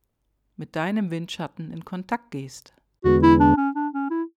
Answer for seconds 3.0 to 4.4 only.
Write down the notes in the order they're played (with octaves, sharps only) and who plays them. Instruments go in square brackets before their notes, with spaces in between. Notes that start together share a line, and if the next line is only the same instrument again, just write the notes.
[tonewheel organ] E2 D3 G#3 B3 [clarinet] F#4
[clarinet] E4
D4
C#4
D4
C#4
E4